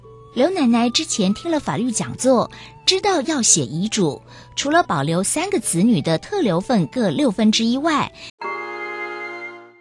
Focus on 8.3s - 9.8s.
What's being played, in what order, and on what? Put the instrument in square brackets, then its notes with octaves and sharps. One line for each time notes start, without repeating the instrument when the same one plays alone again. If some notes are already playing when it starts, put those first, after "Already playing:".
[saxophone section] A#2 D4 F4 [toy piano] G4 A#5 [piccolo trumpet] G#4 [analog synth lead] C7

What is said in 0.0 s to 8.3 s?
刘奶奶之前听了法律讲座，知道要写遗嘱，除了保留三个子女的特留份各六分之一外，